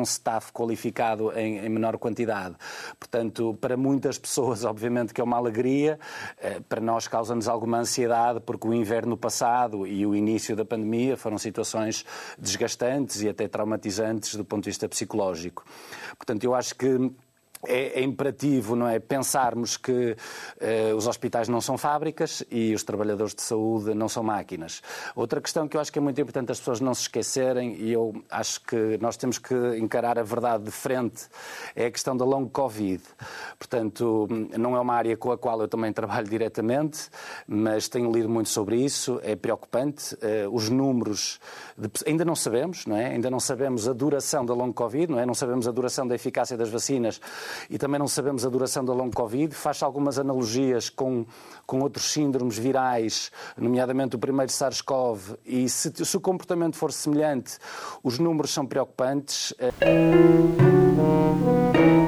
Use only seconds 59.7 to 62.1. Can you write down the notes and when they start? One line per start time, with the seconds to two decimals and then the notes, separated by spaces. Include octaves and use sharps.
59.82 E3 C#5 D#5
60.12 F4
60.59 C#3 F3 D4 F#4
60.96 D#3
61.41 B3
61.74 E3 D#4 A#4 C#5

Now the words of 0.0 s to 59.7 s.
staff qualificado em, em menor quantidade. Portanto, para muitas pessoas, obviamente que é uma alegria, eh, para nós causa-nos alguma ansiedade, porque o inverno passado e o início da pandemia foram situações desgastantes e até traumatizantes do ponto de vista psicológico. Portanto, eu acho que é, é, imperativo não é, pensarmos que eh, os hospitais não são fábricas e os trabalhadores de saúde não são máquinas. Outra questão que eu acho que é muito importante as pessoas não se esquecerem, e eu acho que nós temos que encarar a verdade de frente, é a questão da long Covid. Portanto, não é uma área com a qual eu também trabalho diretamente, mas tenho lido muito sobre isso, é preocupante. Eh, os números de, ainda não sabemos, não é? Ainda não sabemos a duração da long Covid, não é? Não sabemos a duração da eficácia das vacinas e também não sabemos a duração da long Covid. Faz algumas analogias com, com outros síndromes virais, nomeadamente o primeiro SARS-CoV, e se, se, o comportamento for semelhante, os números são preocupantes.